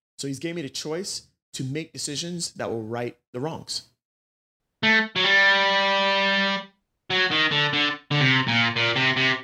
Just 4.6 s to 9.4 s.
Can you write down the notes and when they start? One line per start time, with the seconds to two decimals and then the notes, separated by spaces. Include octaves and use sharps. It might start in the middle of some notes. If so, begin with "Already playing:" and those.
4.83 A3
5.16 F#3
5.24 G3
7.10 F#3
7.31 D#3
7.51 D3
7.73 D3
8.11 D3
8.20 C3
8.48 A#2
8.76 A#2
8.96 C3
9.17 C3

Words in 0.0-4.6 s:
So He's gave me the choice to make decisions that will right the wrongs.